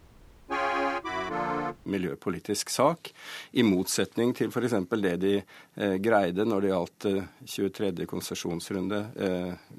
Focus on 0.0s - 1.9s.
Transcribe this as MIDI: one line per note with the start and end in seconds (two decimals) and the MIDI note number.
0.51 0.98 61
0.51 0.98 65
0.51 0.98 68
0.51 0.98 73
0.51 0.98 79
0.51 0.98 80
1.05 1.28 42
1.05 1.28 64
1.05 1.28 66
1.05 1.28 83
1.05 1.28 86
1.30 1.70 50
1.30 1.70 53
1.30 1.70 58
1.30 1.70 62
1.30 1.70 65
1.30 1.70 69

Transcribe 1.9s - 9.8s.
miljøpolitisk sak, i motsetning til f.eks. det de eh, greide når det gjaldt eh, 23. konsesjonsrunde, eh,